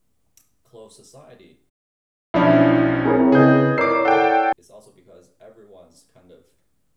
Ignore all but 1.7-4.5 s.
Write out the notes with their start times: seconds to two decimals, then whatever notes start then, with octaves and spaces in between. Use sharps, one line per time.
2.34 B1 F3 C#4 D4 E4
3.05 C4 E4 G#4 A#4 C#5
3.32 C#3 G#4 B4 D#5 G6
3.78 E4 A#4 C#5 D5 D6 E6 C7
4.05 A4 F#5 G5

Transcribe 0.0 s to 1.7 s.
close society.